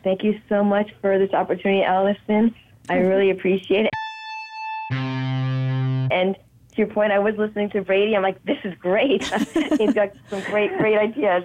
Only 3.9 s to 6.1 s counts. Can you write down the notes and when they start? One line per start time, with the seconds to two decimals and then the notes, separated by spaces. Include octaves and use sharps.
3.93 A5
4.91 C3